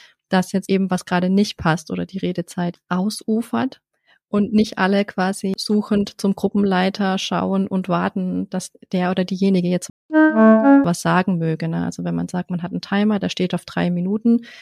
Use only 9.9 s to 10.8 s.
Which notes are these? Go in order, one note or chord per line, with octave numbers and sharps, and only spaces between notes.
D#4
A3
C#4